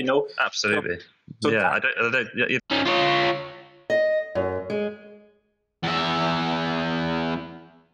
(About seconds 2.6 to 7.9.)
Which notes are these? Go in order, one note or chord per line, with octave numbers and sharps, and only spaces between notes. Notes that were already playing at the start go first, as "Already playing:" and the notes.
C#4 D#4
F4 C#5
D#5
F#2
G#3
E2 E5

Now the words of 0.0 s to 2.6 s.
You know, absolutely. So, so yeah, that, I don't, I don't.